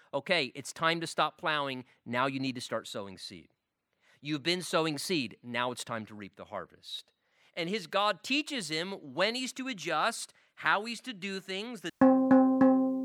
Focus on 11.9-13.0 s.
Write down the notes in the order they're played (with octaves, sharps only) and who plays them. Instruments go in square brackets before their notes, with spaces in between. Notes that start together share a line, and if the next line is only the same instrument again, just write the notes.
[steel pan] C4
C4
C4